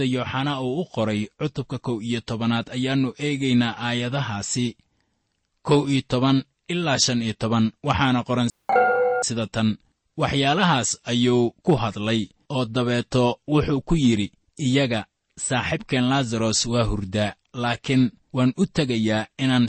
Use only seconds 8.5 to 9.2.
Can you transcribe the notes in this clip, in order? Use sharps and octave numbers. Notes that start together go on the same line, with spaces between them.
B4 F#5 G5